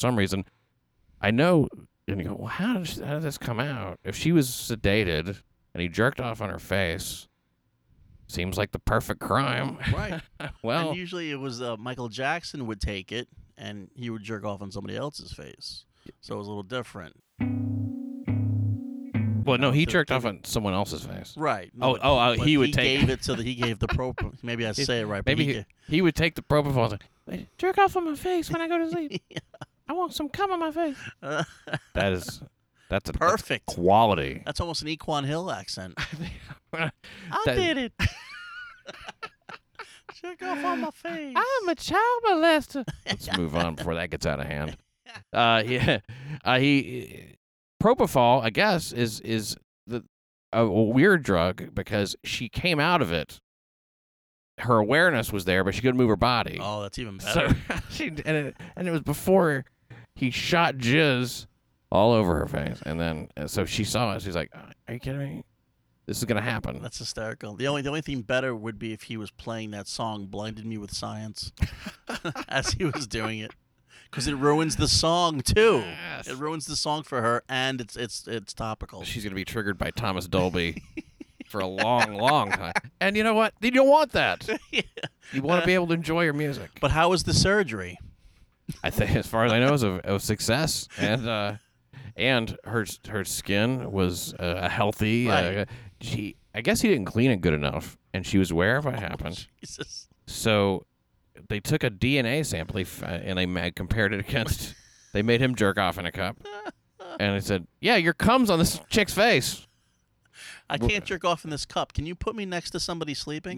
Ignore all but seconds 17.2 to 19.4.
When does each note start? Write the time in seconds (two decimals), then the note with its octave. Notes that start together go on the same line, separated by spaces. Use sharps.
17.41 G#2 B3 C#4
18.28 G#2 B3 C#4
19.14 G#2 A3 B3